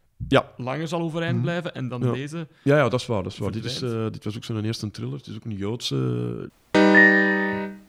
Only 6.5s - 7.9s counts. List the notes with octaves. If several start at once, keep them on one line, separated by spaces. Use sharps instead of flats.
G3 D#4 B4
A6 A#6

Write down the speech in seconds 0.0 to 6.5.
Ja. langer zal overeind blijven en dan Ja. deze. Ja, ja, dat is waar. Dat is waar. Dit, is, dit was ook zo'n eerste thriller. Het is ook een Joodse...